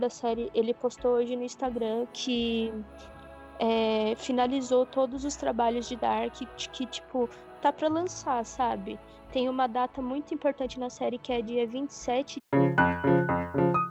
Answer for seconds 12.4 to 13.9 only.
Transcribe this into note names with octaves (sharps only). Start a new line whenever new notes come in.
C#3 F3
F2 F#6
C#3 F3
F2
C#3 F3
D#6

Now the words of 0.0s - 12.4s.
da série, ele postou hoje no Instagram que é, finalizou todos os trabalhos de Dark, que, que tipo, tá para lançar, sabe? Tem uma data muito importante na série que é dia 27